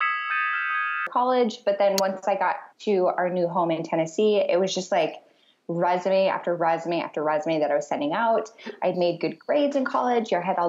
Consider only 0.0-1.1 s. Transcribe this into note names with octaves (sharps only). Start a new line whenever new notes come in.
D#6 E6 G#6 B6 C#7 E7
E6 G6 A6 D#7
F6 E7
D#6 G#6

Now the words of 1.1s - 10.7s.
college, but then once I got to our new home in Tennessee, it was just like resume after resume after resume that I was sending out. I'd made good grades in college, I had all